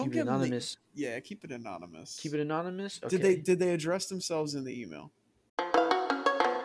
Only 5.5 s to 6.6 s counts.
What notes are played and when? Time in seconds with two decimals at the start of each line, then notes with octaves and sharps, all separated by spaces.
5.59 F3
5.74 E3 F5
5.91 F#4
6.10 C#4
6.26 C#5
6.40 F3 B3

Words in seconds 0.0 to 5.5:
keep it give 'em the- anonymous. Yeah, keep it anonymous. Keep it anonymous. Okay. Did they did they address themselves in the email?